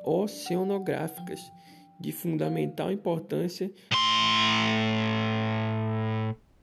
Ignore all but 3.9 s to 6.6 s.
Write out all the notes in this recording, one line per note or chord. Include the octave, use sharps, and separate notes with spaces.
A2 C6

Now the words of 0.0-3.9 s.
oceanográficas de fundamental importância